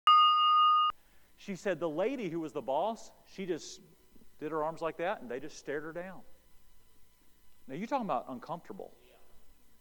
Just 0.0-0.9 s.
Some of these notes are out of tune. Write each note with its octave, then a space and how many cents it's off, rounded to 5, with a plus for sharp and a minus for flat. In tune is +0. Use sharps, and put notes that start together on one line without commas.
D#6 -20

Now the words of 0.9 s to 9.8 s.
She said the lady who was the boss, she just did her arms like that and they just stared her down. Now, you're talking about uncomfortable.